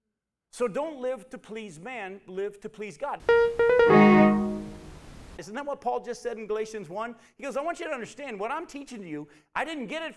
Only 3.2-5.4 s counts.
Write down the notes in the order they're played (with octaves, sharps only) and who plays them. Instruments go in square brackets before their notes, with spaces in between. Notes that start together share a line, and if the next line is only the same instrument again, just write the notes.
[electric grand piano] A#4
A#4
B4
A#4
[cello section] D#3 G#3 D#4 F#4 [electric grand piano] G#4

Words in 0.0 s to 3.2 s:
So don't live to please man, live to please God.